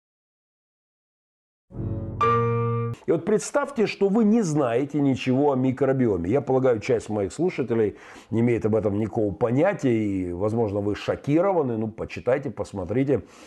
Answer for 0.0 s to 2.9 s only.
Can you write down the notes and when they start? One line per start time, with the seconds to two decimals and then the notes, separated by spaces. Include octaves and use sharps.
1.73 F#1 A2
2.21 A#2 A#3 D6